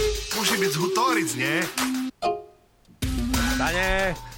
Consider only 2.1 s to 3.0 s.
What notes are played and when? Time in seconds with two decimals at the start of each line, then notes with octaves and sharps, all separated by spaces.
2.22 F4 F#4 G#4 D#5 F5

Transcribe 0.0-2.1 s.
Musí byť z Hutoric, nie?